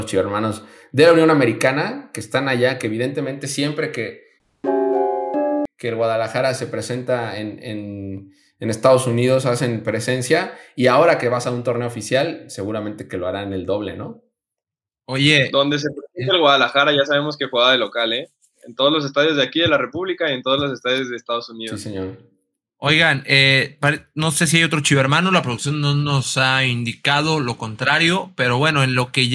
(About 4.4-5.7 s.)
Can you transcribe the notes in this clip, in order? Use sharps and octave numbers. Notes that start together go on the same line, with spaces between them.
C#4 F#4 G4 C#5 E5 G#5
C5 F#5 G#5
D4 D5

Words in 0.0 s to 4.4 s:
los chivarmanos de la Unión Americana que están allá, que evidentemente siempre que